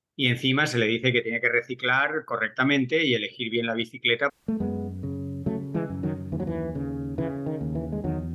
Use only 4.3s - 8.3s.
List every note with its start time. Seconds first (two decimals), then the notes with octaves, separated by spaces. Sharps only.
4.48 A3
4.60 F#2 G#3 B3
5.03 C#3
5.46 C#3 F#3 A3
5.74 E3 G#3
5.89 F#2
6.03 D#3 F#3
6.32 D#2 E3
6.40 F#3
6.47 E3
6.75 C#3
7.18 C#3 E3
7.46 D#3
7.61 D#2
7.75 E3
7.92 G#3
8.04 E2 D#3 F#3